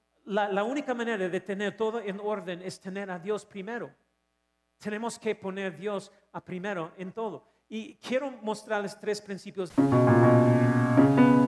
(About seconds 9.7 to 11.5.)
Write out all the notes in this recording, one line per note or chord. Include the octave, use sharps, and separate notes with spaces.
C#3
B2
A#2
B2
C#3
B3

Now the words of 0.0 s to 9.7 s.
la, única manera de tener todo en orden es tener a Dios primero. Tenemos que poner a Dios a primero en todo. Y quiero mostrarles tres principios